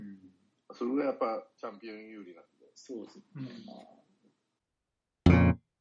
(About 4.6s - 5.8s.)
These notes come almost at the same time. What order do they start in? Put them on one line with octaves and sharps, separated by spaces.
F2 C#3 A#2